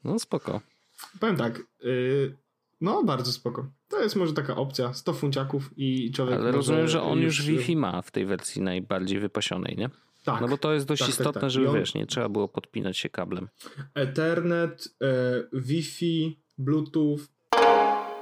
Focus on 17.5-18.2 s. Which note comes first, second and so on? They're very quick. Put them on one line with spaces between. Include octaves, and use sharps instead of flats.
A#3 C#4 G#3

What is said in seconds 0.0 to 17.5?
No spoko. Powiem tak, yy, no bardzo spoko. To jest może taka opcja, 100 funciaków i człowiek Ale rozumiem, że on już Wi-Fi ma w tej wersji najbardziej wypasionej, nie? Tak. No bo to jest dość tak, tak istotne, tak, tak. żeby on... wiesz, nie trzeba było podpinać się kablem. Ethernet, e, Wi-Fi, Bluetooth,